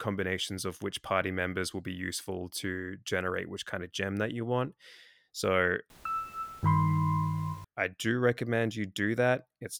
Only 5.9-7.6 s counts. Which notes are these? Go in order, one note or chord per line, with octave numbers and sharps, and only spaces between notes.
E6
G2 D#3 B5 C6